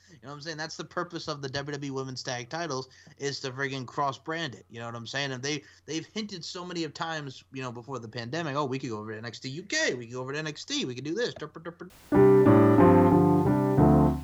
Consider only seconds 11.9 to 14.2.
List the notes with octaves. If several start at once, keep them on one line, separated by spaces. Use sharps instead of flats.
C3 G3 D4
A2 G3 D4
G2 F3 C4
G2 D3 F3
C3 G3 D4
D2 D3 F3 A3 C4